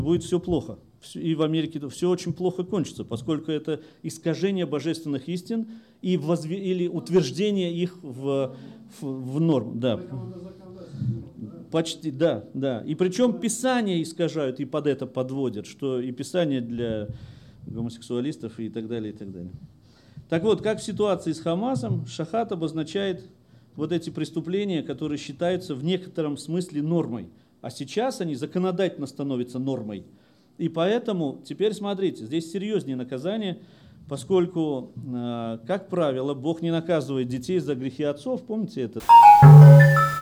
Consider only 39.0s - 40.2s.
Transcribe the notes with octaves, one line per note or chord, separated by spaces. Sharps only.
A#5
G#5
D3
C#5
A6
E6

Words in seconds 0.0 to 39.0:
будет все плохо и в Америке все очень плохо кончится, поскольку это искажение божественных истин и возве, или утверждение их в, в, в норм. Да. Почти, да, да. И причем Писание искажают и под это подводят, что и Писание для гомосексуалистов и так далее, и так далее. Так вот, как в ситуации с Хамасом, шахат обозначает вот эти преступления, которые считаются в некотором смысле нормой. А сейчас они законодательно становятся нормой– и поэтому, теперь смотрите, здесь серьезнее наказание, поскольку, э, как правило, Бог не наказывает детей за грехи отцов, помните это,